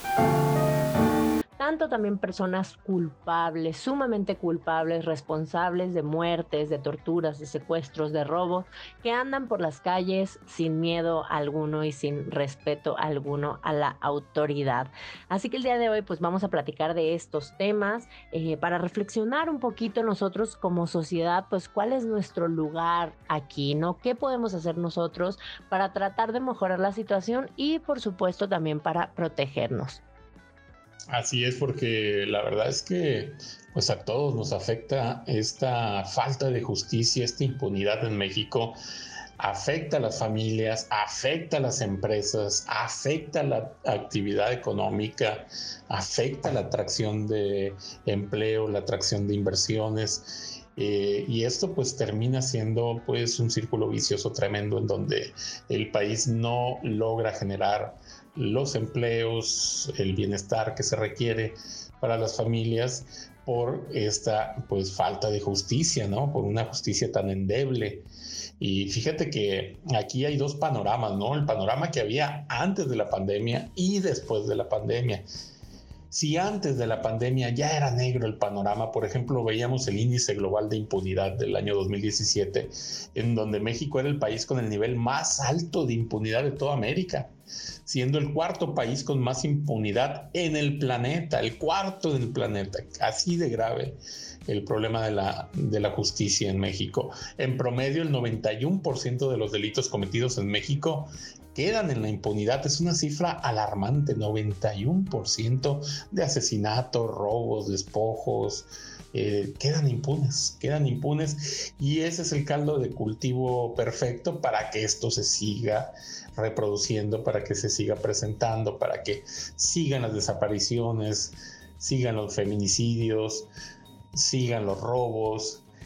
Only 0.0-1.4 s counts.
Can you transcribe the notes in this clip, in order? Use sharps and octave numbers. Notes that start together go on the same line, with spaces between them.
G5
D2 C3 F3 A3 F5
D#5
D#2 D#3 A3 D5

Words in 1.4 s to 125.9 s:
tanto también personas culpables, sumamente culpables, responsables de muertes, de torturas, de secuestros, de robos, que andan por las calles sin miedo alguno y sin respeto alguno a la autoridad. Así que el día de hoy pues vamos a platicar de estos temas eh, para reflexionar un poquito nosotros como sociedad, pues cuál es nuestro lugar aquí, ¿no? ¿Qué podemos hacer nosotros para tratar de mejorar la situación y por supuesto también para protegernos. Así es, porque la verdad es que pues a todos nos afecta esta falta de justicia, esta impunidad en México, afecta a las familias, afecta a las empresas, afecta a la actividad económica, afecta a la atracción de empleo, la atracción de inversiones. Eh, y esto pues termina siendo pues un círculo vicioso tremendo en donde el país no logra generar los empleos, el bienestar que se requiere para las familias por esta pues falta de justicia, ¿no? Por una justicia tan endeble. Y fíjate que aquí hay dos panoramas, ¿no? El panorama que había antes de la pandemia y después de la pandemia. Si antes de la pandemia ya era negro el panorama, por ejemplo, veíamos el índice global de impunidad del año 2017, en donde México era el país con el nivel más alto de impunidad de toda América siendo el cuarto país con más impunidad en el planeta, el cuarto en el planeta, así de grave el problema de la, de la justicia en México. En promedio, el 91% de los delitos cometidos en México quedan en la impunidad. Es una cifra alarmante, 91% de asesinatos, robos, despojos, eh, quedan impunes, quedan impunes y ese es el caldo de cultivo perfecto para que esto se siga reproduciendo, para que se siga presentando, para que sigan las desapariciones, sigan los feminicidios, sigan los robos.